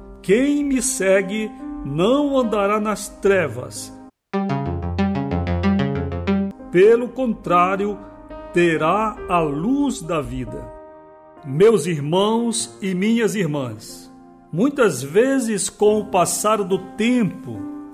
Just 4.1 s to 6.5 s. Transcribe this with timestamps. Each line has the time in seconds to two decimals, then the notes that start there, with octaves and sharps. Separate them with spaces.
4.33 G3
4.49 C#3
4.66 F2
4.82 F2
4.99 G3
5.15 C#3
5.31 F2
5.47 F2
5.63 G3
5.79 C#3
5.95 F2
6.12 F2
6.27 G3